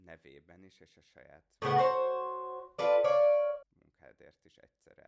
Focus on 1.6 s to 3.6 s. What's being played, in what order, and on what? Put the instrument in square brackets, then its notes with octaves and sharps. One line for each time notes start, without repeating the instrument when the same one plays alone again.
[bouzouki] A2 C#3 B3 F#5
F#4 C5 C#5
F4 A4 B4 D5
C#5 D5 F5